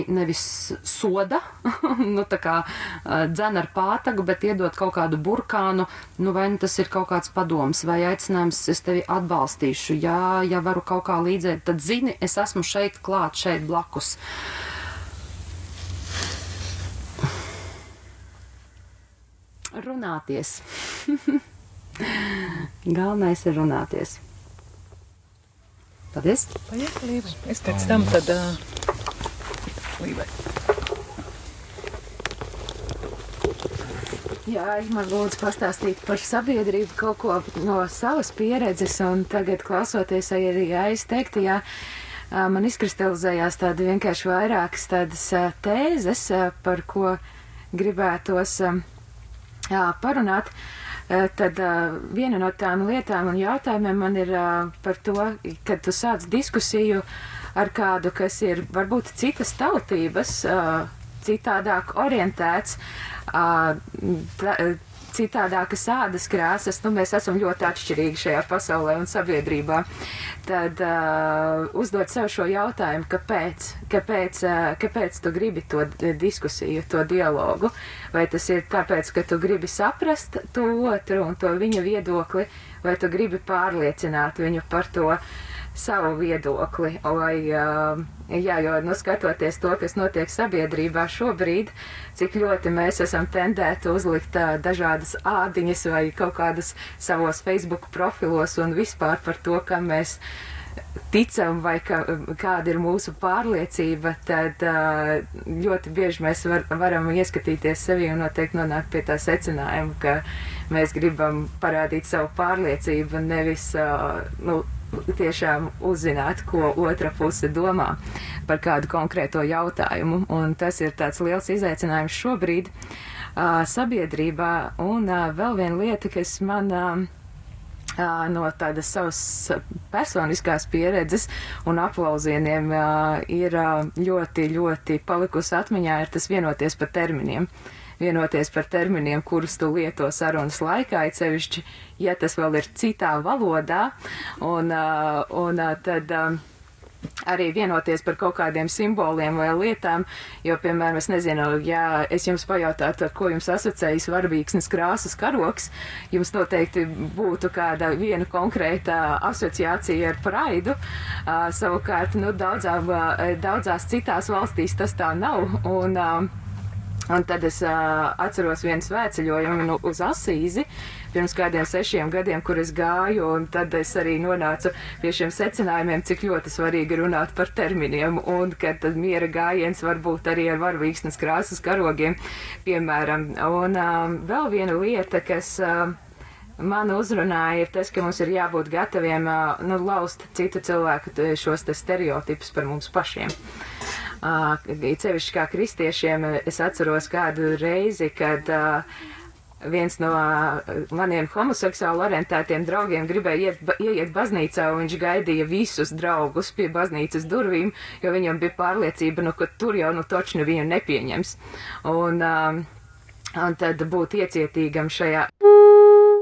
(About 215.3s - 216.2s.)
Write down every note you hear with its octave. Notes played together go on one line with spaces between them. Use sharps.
G#4